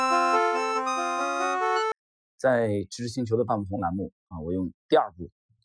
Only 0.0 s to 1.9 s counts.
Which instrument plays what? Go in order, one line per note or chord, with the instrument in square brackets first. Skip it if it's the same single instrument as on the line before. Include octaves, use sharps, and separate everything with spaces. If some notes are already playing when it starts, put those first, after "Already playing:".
Already playing: [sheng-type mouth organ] C4 E6
F4
A4
C4 E6
C4
D#6
F4
C#4
F#4
A4
F#6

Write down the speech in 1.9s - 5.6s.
在知识星球的半不同栏目啊，我用第二步，